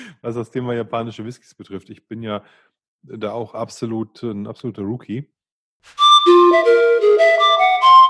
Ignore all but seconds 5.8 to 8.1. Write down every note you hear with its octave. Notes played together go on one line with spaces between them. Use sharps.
D6
F4
E5
A#4
G#4
E5
D6
F#5
C6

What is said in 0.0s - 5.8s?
was das Thema japanische Whiskys betrifft. Ich bin ja da auch absolut ein absoluter Rookie.